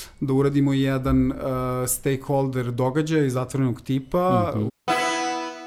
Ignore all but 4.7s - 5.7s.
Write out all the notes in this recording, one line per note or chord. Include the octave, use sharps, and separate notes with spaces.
B3 E4